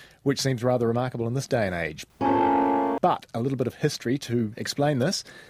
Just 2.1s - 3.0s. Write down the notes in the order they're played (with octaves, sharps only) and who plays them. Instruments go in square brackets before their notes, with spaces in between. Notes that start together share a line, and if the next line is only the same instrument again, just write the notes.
[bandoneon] A3 A#3 [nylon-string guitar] C#4 C5 [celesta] F4 G#5 A5